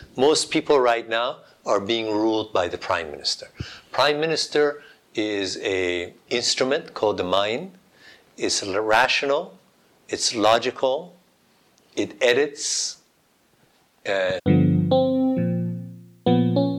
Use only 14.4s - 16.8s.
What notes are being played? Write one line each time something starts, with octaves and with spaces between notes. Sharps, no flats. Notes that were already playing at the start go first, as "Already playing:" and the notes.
G2 D3 F3 B3
C4
A#2 F3
A#2 F3 B3
C#4